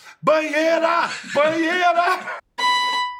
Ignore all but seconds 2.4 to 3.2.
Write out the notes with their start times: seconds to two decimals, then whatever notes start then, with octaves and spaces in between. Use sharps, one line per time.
2.59 B5